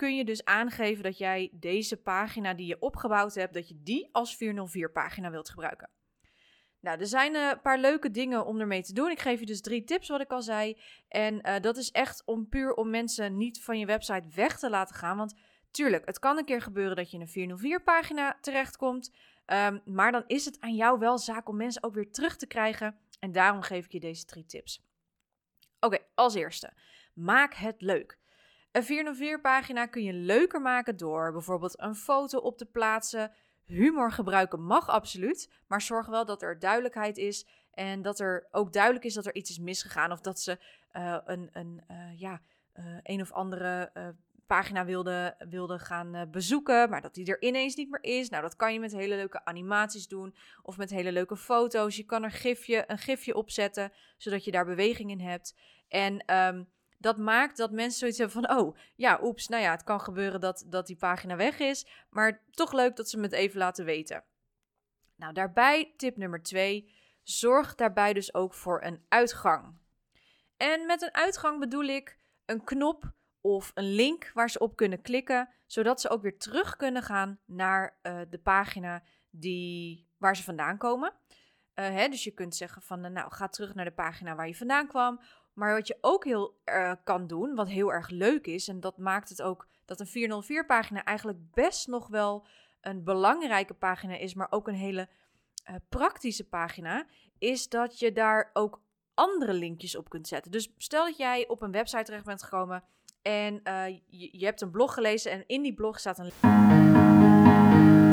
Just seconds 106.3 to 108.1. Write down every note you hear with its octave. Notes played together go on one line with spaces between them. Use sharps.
G#2
D#3
G#2
G#3
G#2
D#3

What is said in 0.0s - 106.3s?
kun je dus aangeven dat jij deze pagina die je opgebouwd hebt, dat je die als 404 pagina wilt gebruiken. Nou, er zijn een paar leuke dingen om ermee te doen. Ik geef je dus drie tips, wat ik al zei. En uh, dat is echt om puur om mensen niet van je website weg te laten gaan. Want tuurlijk, het kan een keer gebeuren dat je in een 404 pagina terechtkomt. Um, maar dan is het aan jou wel zaak om mensen ook weer terug te krijgen. En daarom geef ik je deze drie tips. Oké, als eerste, maak het leuk. Een 404 pagina kun je leuker maken door bijvoorbeeld een foto op te plaatsen. Humor gebruiken mag absoluut, maar zorg wel dat er duidelijkheid is en dat er ook duidelijk is dat er iets is misgegaan of dat ze uh, een, een, uh, ja, uh, een of andere pagina wilde, wilde gaan uh, bezoeken, maar dat die er ineens niet meer is. Nou, dat kan je met hele leuke animaties doen of met hele leuke foto's. Je kan er gifje, een gifje opzetten, zodat je daar beweging in hebt. En um, dat maakt dat mensen zoiets hebben van, oh, ja, oeps, nou ja, het kan gebeuren dat, dat die pagina weg is, maar toch leuk dat ze me het even laten weten. Nou, daarbij tip nummer twee, zorg daarbij dus ook voor een uitgang. En met een uitgang bedoel ik een knop of een link waar ze op kunnen klikken, zodat ze ook weer terug kunnen gaan naar uh, de pagina die, waar ze vandaan komen. Uh, hè, dus je kunt zeggen van, uh, nou, ga terug naar de pagina waar je vandaan kwam. Maar wat je ook heel kan doen, wat heel erg leuk is, en dat maakt het ook dat een 404-pagina eigenlijk best nog wel een belangrijke pagina is, maar ook een hele praktische pagina, is dat je daar ook andere linkjes op kunt zetten. Dus stel dat jij op een website terecht bent gekomen en uh, je, hebt een blog gelezen en in die blog staat een